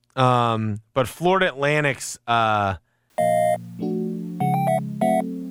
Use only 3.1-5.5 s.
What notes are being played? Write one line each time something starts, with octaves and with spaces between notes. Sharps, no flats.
A#2 F3 A#3 D#5 F5
F3 A3 D4 F#4
C#3 F3 G#3 F#5
G5
E5 F#5
F#3 A3 C4 E5 F#5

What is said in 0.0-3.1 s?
Um, but Florida Atlantic's uh,